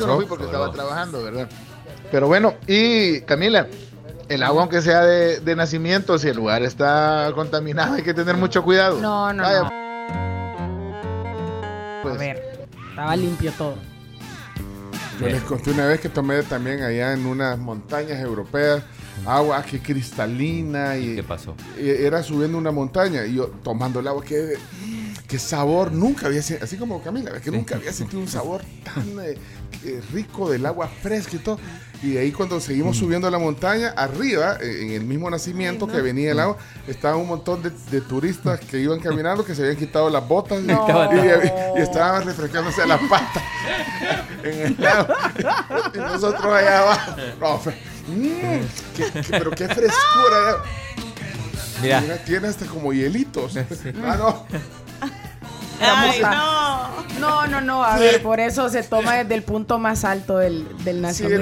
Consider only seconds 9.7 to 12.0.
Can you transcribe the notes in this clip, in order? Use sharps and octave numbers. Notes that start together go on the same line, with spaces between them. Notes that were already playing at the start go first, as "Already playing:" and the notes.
Already playing: A#3
F2
F#2
F2 F3
F#3
G3
G#3
F#2 A3
A#3
A3
F2
F#2
G#3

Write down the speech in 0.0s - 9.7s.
Yo no fui porque estaba trabajando, ¿verdad? Pero bueno, y Camila, el agua, aunque sea de, de nacimiento, si el lugar está contaminado, hay que tener mucho cuidado. No, no, Vaya, no.